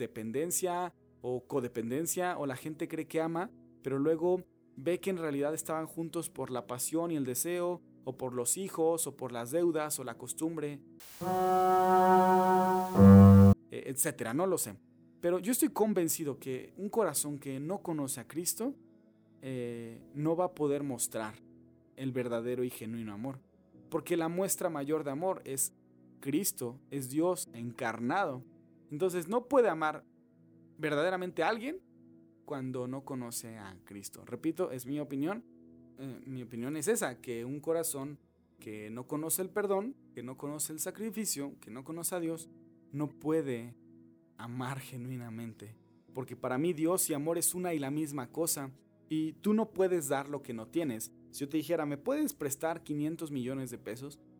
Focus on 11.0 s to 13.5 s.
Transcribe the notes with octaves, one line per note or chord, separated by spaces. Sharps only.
F#3
G2